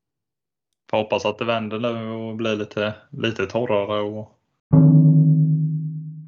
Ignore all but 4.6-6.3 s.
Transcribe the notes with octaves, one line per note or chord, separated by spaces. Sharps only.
D3 D#3 F3 C4